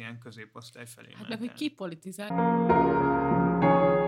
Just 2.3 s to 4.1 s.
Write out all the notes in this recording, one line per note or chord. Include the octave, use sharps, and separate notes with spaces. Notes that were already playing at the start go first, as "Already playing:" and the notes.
Already playing: C#3 F3 F4 A#4
A#3
C#2 F4 A#4
C#3
F3
D#3 G#4 C#5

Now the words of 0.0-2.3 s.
ilyen középosztály felé Hát meg, hogy ki politizál.